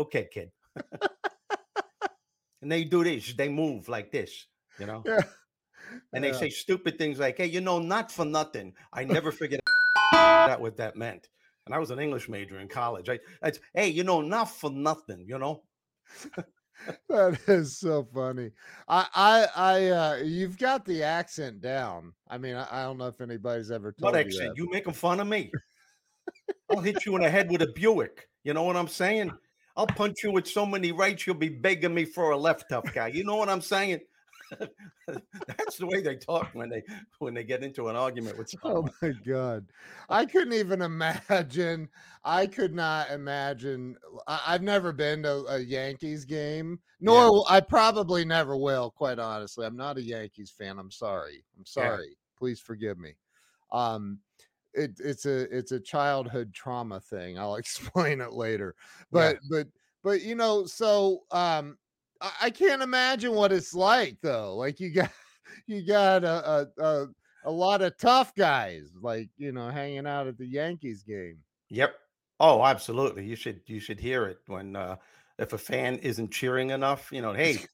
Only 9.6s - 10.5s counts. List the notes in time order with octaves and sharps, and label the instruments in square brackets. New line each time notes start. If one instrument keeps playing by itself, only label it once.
[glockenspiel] F#6
G#5 A5 C6
[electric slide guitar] E4 [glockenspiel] A5 D#6 B6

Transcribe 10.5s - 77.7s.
out what that meant, and I was an English major in college. I, I "Hey, you know, not for nothing," you know. that is so funny. I, I, I, uh, you've got the accent down. I mean, I, I don't know if anybody's ever told what accent? You, you making fun of me? I'll hit you in the head with a Buick. You know what I'm saying? I'll punch you with so many rights, you'll be begging me for a left tough guy. You know what I'm saying? That's the way they talk when they when they get into an argument with oh someone. Oh my god. I couldn't even imagine. I could not imagine. I, have never been to a Yankees game, nor yeah. I probably never will, quite honestly. I'm not a Yankees fan. I'm sorry. I'm sorry. Yeah. Please forgive me. Um it, it's a it's a childhood trauma thing. I'll explain it later. But yeah. but but you know, so um I can't imagine what it's like though. Like you got you got a, a, a a lot of tough guys, like you know, hanging out at the Yankees game. Yep. Oh, absolutely. You should you should hear it when uh if a fan isn't cheering enough, you know, hey,